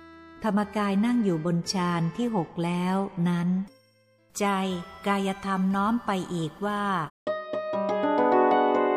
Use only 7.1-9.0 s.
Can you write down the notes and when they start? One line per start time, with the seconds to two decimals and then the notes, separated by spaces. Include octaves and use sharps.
7.27 D#5
7.53 D#5
7.73 G3
7.89 G#4
8.03 D4
8.18 B3
8.32 F#4
8.51 F#5
8.75 C5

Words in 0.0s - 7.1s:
ธรรมกายนั่งอยู่บนฌานที่หกแล้วนั้นใจกายธรรมน้อมไปอีกว่า